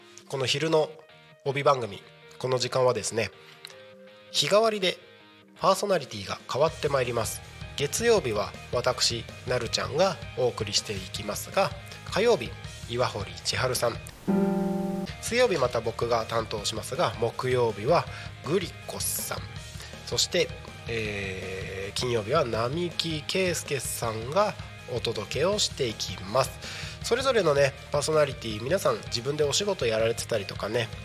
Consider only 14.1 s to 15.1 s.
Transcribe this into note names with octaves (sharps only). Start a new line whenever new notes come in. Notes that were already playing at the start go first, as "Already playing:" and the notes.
F3 G3